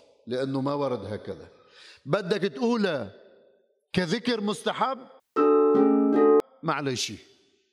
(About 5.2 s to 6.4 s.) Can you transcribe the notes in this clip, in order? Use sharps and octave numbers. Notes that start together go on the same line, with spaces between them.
D4 F#4 A4 E6
A3 C#4 G#4
D4 F#4 A4